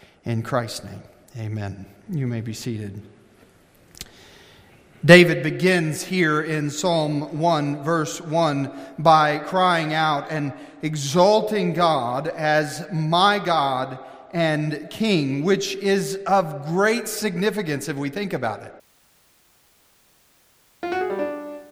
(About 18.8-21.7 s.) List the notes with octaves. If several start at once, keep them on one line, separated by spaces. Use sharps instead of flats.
F4
F#4
G#4
G3
D4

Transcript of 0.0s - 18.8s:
In Christ's name, amen. You may be seated. David begins here in Psalm 1, verse 1, by crying out and exalting God as my God and King, which is of great significance if we think about it.